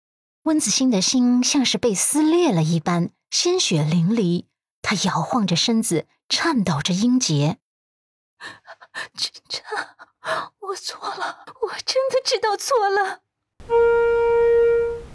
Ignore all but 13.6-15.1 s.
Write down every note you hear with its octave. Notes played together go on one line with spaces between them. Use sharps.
A#4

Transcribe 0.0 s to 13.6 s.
温子欣的心像是被撕裂了一般，鲜血淋漓。他摇晃着身子，颤抖着音节：“君臣，我错了，我真的知道错了。